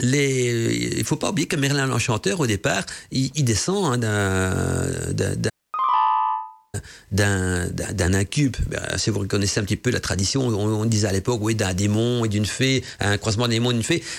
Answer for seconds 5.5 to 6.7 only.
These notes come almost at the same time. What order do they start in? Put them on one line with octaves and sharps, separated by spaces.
D#6 C6 D6 B5 A5